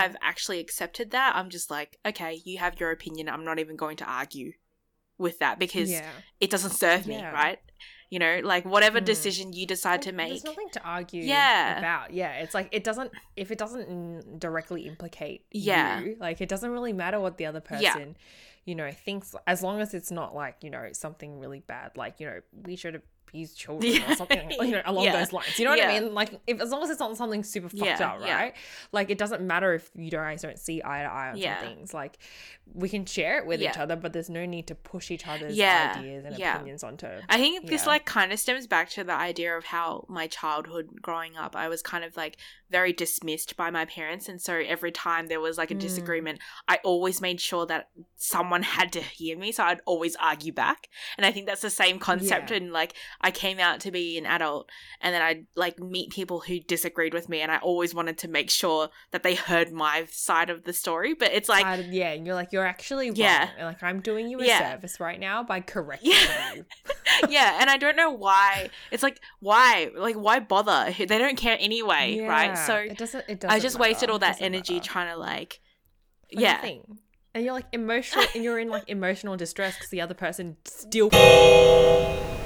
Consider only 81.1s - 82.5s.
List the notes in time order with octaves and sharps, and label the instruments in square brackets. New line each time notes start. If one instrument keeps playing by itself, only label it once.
[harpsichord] C3 D#3 E3 D#5 G#5 D#6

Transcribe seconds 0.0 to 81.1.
I've actually accepted that I'm just like okay you have your opinion I'm not even going to argue with that because yeah. it doesn't serve me, Yeah. right? You know, like whatever Mm. decision you decide to make. There's nothing to argue Yeah. about. Yeah, it's like it doesn't if it doesn't directly implicate Yeah. you, like it doesn't really matter what the other Yeah. person, you know, thinks as long as it's not like, you know, something really bad, like, you know, we should abuse children or something you know, along Yeah. those lines. You know what Yeah. I mean? Like if as long as it's not something super fucked Yeah, up, right? Like it doesn't matter if you guys don't see eye to eye on some things. Like we can share it with each other, but there's no need to push each other's ideas and opinions onto I think this like kind of stems back to the idea of how my childhood growing up, I was kind of like very dismissed by my parents, and so every time there was like a Mm. disagreement, I always made sure that someone had to hear me, so I'd always argue back. And I think that's the same concept. And like I came out to be an adult, and then I'd like meet people who disagreed with me, and I always wanted to make sure that they heard my side of the story. But it's like of- yeah, and you're like, you're actually wrong. Yeah. And like, I'm doing you a Yeah. service right now by correcting Yeah. you. yeah, and I don't know why. It's like why, like why bother? They don't care anyway, right? So it doesn't. It doesn't. I just wasted all that energy matter. trying to like, For yeah. And you're like emotional, and you're in like emotional distress because the other person still